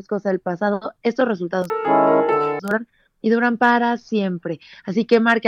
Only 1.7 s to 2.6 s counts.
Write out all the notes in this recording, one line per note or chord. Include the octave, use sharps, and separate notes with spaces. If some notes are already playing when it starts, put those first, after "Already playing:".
Already playing: A4 A#4
D#3 G#3 C#4 E4 G#4
A#4
D3 A4